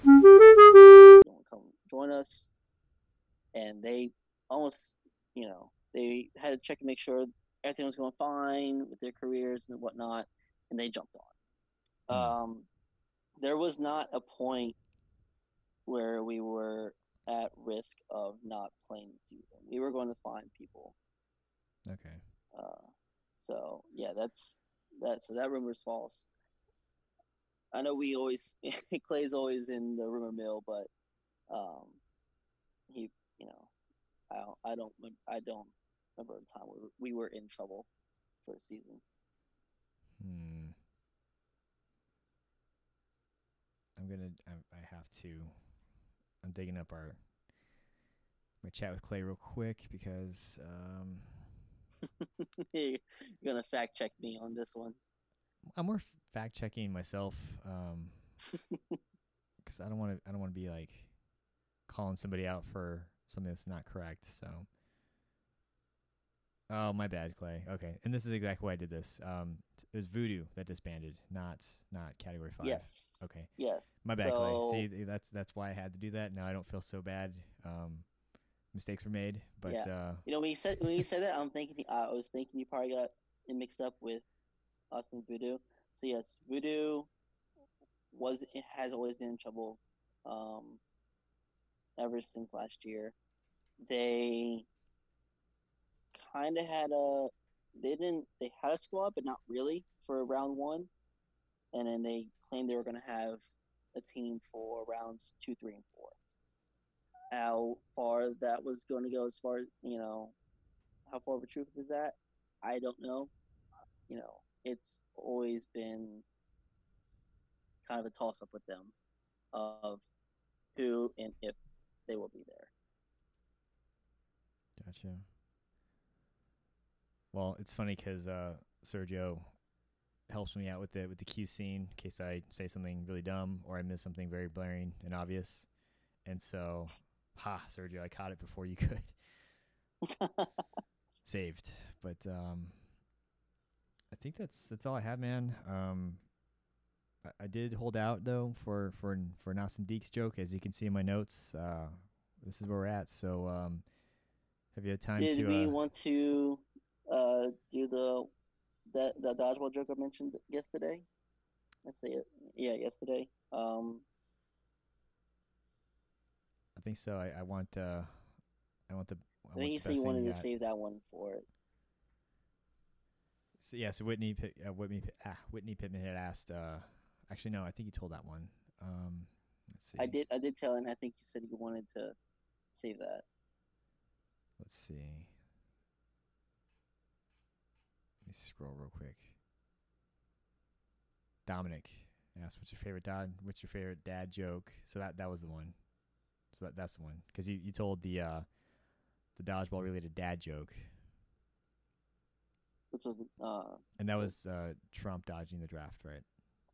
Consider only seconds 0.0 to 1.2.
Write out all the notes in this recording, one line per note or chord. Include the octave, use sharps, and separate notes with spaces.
C#4
G4
A4
G#4
G4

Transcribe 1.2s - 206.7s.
you want to come join us?" And they almost, you know, they had to check and make sure everything was going fine with their careers and whatnot, and they jumped on. Mm. Um, there was not a point where we were at risk of not playing the season. We were going to find people. Okay. Uh, so yeah, that's that. So that rumor is false. I know we always Clay's always in the rumor mill, but um, he, you know, I don't, I don't, I don't remember the time we we were in trouble for a season. Hmm. I'm gonna. I, I have to. I'm digging up our my chat with Clay real quick because um, you're gonna fact check me on this one. I'm more fact checking myself because um, I don't want to. I don't want to be like calling somebody out for something that's not correct. So, oh my bad, Clay. Okay, and this is exactly why I did this. Um, it was Voodoo that disbanded, not not Category Five. Yes. Okay. Yes. My bad, so... Clay. See, that's that's why I had to do that. Now I don't feel so bad. Um, mistakes were made, but yeah. uh, you know when you said when you said that, I'm thinking I was thinking you probably got it mixed up with Austin Voodoo. So yes, Voodoo was has always been in trouble um, ever since last year. They kind of had a they didn't they had a squad, but not really for round one, and then they claimed they were going to have a team for rounds two, three, and four. How far that was going to go, as far as you know, how far of a truth is that? I don't know. You know, it's always been kind of a toss up with them of who and if they will be there. Gotcha. Well, it's funny because uh, Sergio helps me out with the with the Q scene in case I say something really dumb or I miss something very blaring and obvious. And so, ha, Sergio, I caught it before you could. Saved, but um, I think that's that's all I have, man. Um, I, I, did hold out though for for for Nas and Deeks joke, as you can see in my notes. Uh, this is where we're at. So, um, have you had time did to? Did we uh, want to uh, do the that the dodgeball joke I mentioned yesterday? Let's say it. Yeah, yesterday. Um, I think so. I, I want. Uh, I want the. I, I think you said you wanted to save that one for it. So yeah, so Whitney uh, Whitney ah, Whitney Pittman had asked. Uh, actually, no, I think you told that one. Um, let's see. I did. I did tell, and I think you said you wanted to save that. Let's see. Let me scroll real quick. Dominic asked, "What's your favorite dad? What's your favorite dad joke?" So that that was the one. So that that's the one because you, you told the uh, the dodgeball related dad joke which was uh, and that was uh, Trump dodging the draft, right?